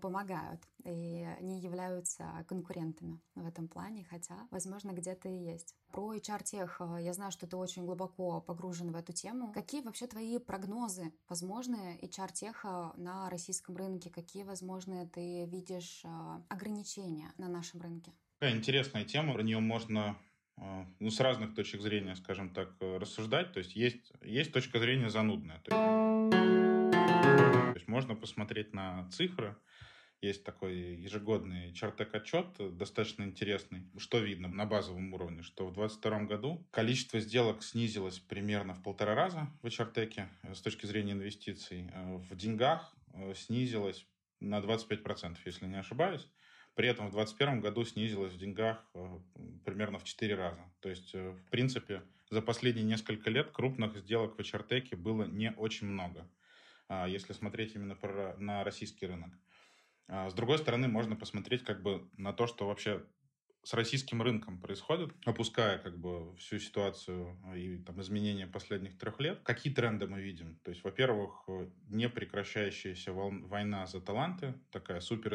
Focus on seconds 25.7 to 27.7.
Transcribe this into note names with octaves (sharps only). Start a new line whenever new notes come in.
A3
F#3
F3
F3
C#3
B2
B2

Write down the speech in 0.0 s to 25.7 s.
помогают, и они являются конкурентами в этом плане, хотя, возможно, где-то и есть. Про HR-тех э, я знаю, что ты очень глубоко погружен в эту тему. Какие вообще твои прогнозы возможные HR-теха на российском рынке? Какие, возможные ты видишь ограничения на нашем рынке? Такая интересная тема, про нее можно ну, с разных точек зрения, скажем так, э, рассуждать. То есть, есть есть точка зрения занудная. То